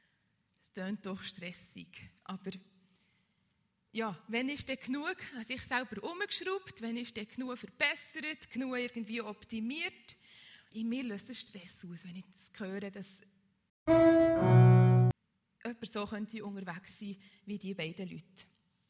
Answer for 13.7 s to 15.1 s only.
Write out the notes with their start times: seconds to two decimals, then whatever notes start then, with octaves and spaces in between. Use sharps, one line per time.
13.88 E4
14.36 B2 F#3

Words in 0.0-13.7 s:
Es klingt doch stressig, aber ja, wenn ist denn genug an sich selber umgeschraubt, wenn ist denn genug verbessert, genug irgendwie optimiert? In mir löst es Stress aus, wenn ich das höre, dass